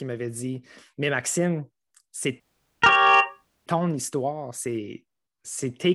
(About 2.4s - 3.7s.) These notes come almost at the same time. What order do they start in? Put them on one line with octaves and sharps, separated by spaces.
A#4 G4 C#5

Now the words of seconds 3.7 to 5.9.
ton histoire, c'est tes